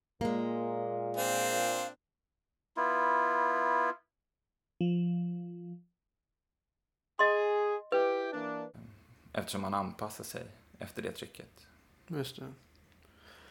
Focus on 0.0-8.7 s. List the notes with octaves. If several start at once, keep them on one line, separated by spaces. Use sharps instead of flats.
A#2 G#3 A#3
C4 D4 F5
B3 E4 F4
F3
G#4 D#5 C6
E4 G4 B4
E3 A#3 D4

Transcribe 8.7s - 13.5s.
Eftersom man anpassar sig efter det trycket. Just det.